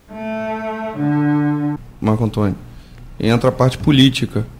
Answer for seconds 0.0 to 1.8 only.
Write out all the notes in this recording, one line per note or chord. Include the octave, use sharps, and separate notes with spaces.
A3
D3